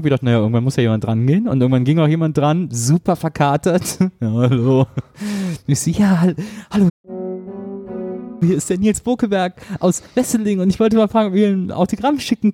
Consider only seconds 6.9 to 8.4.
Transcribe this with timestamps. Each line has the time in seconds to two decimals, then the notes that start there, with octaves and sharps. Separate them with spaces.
7.07 F#3 G#3 A#3
7.46 G3 A3 B3
7.86 F#3 A3 B3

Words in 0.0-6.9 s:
gedacht, naja, irgendwann muss ja jemand dran gehen. Und irgendwann ging auch jemand dran, super verkatert. ja, hallo. Ich so, ja, hall- hallo,